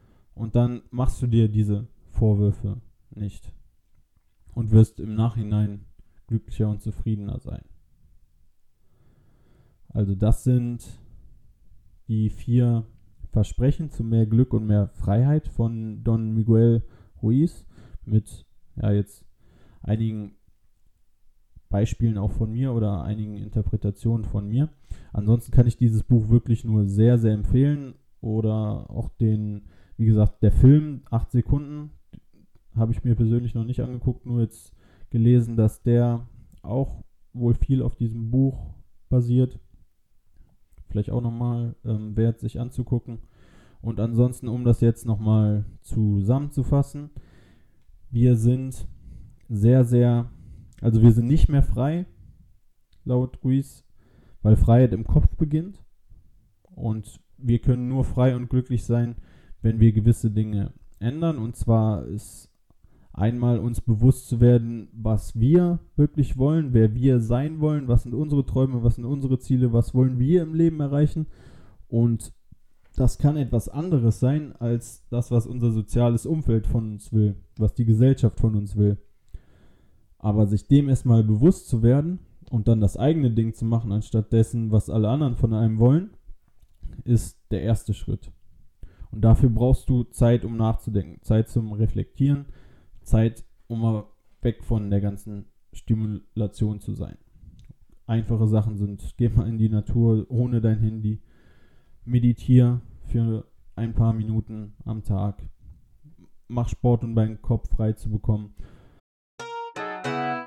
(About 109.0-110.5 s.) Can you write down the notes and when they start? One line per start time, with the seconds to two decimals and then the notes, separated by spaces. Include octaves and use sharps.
109.39 A#4
109.76 F#3 D#4 G#4 A4
110.04 C#3 B3 E4 F#5